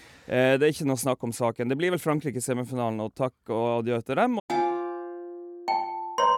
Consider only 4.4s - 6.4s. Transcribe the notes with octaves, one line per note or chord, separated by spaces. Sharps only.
F4 C5 G#5 D6
G5 A5
B4 C#5 A#5 C6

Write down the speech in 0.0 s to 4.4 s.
Eh, det er ikke noe snakk om saken. Det blir vel Frankrike i semifinalen, og takk og adjø til dem.